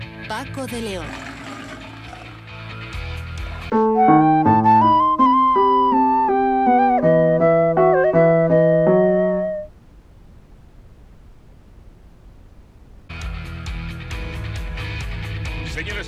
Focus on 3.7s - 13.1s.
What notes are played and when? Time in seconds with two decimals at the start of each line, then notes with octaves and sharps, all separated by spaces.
3.72 A3
3.96 F#5
4.08 D#3
4.21 G5
4.44 A2 A5
4.64 A5
4.81 D#4 B5
5.00 C6
5.18 C4 C6
5.26 B5
5.33 C6
5.55 G4 B5
5.92 C4 A5
6.28 G4 G5
6.66 B3 F#5
6.79 G5
6.90 F#5
6.98 C5
7.02 E3 D#5
7.40 E3 E5
7.76 F#4 E5
7.94 C5
8.04 D#5
8.13 E3 E5
8.49 E3 D#5
8.87 F#3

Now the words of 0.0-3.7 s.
Paco de León.